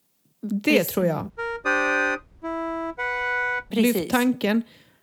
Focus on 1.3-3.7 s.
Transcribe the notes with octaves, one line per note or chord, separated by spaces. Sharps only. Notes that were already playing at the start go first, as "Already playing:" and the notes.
A#4
D4 G4 C5 D5 D#6
E4
B4 F#5